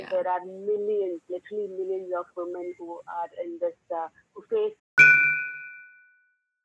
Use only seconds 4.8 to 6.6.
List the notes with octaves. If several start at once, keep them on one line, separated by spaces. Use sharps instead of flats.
F#6 D7 D#7